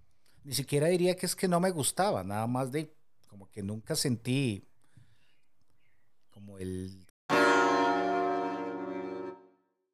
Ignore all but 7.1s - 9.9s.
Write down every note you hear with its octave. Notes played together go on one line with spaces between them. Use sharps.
F#2 A#2 D4